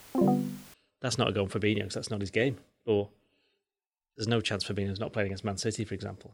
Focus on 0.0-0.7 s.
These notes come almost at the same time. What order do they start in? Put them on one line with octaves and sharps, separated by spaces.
C4 F4 G3 D3 B3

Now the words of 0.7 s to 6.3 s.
that's not a goal for Fabinho because that's not his game. Or there's no chance Fabinho's not playing against Man City, for example.